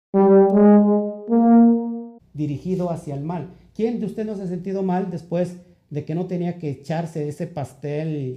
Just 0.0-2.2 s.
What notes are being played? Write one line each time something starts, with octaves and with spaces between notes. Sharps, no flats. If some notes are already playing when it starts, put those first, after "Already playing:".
G3
G#3
A#3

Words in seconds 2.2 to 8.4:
dirigido hacia el mal. ¿Quién de ustedes no se ha sentido mal después de que no tenía que echarse ese pastel